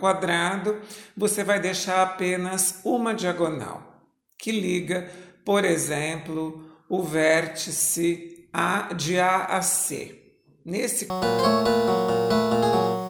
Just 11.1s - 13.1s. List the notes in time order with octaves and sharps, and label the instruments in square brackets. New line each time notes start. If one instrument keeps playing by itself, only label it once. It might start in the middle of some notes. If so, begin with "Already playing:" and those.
Already playing: [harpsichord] F#3
A#2 B4
C5
A3 C#5
A#2 B4
F#3
A#2
A3 B4
A#2
G#4
F#3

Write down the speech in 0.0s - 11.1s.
quadrado, você vai deixar apenas uma diagonal, que liga, por exemplo, o vértice A de A a C. Nesse